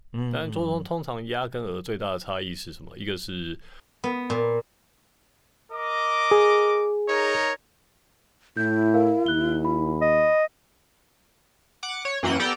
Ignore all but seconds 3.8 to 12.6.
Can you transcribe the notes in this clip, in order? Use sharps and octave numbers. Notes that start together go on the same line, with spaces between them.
B3
A#2
A#4 D#5 D6
G#4
D#4 A#4 C#5
A2 E4 G6
A#4 F5
D#2 F#6 G7
B5
D#5
F#5 D6
C#5
F#2 E3 A#3 F#5 G5 D#7
B3 G4 A4 D5 G5 A#5